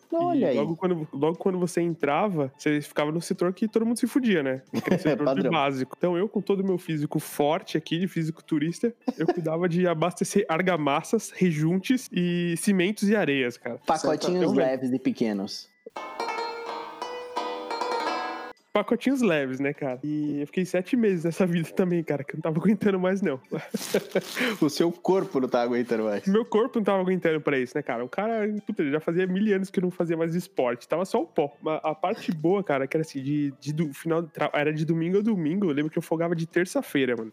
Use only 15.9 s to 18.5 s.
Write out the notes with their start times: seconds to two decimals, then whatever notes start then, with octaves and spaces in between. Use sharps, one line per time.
15.96 G#3 C4 D#4 A4
16.20 A#4
16.28 A4
16.38 A#4
16.66 E3 A3 C4 D#4
17.02 B4
17.36 G3 A#3 D#4 B4
17.71 A#4
17.81 B4
17.92 A#4
18.00 D#4
18.06 D#3 G#3 B3 D4 E4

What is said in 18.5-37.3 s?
Pacotinhos leves, né, cara? E eu fiquei sete meses nessa vida também, cara, que eu não tava aguentando mais, não. O seu corpo não tá aguentando mais. Meu corpo não tava aguentando pra isso, né, cara? O cara, puta, ele já fazia mil anos que não fazia mais esporte, tava só o pó. Mas a parte boa, cara, que era assim, de, de do final, era de domingo a domingo, eu lembro que eu folgava de terça-feira, mano.